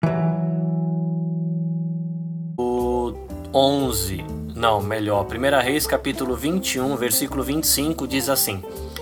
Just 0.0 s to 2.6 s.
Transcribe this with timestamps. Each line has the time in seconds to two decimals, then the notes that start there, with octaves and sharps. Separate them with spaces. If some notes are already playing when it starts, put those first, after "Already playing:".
0.03 E3 F#3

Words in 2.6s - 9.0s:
11, não, melhor, 1 Reis capítulo 21, versículo 25 diz assim: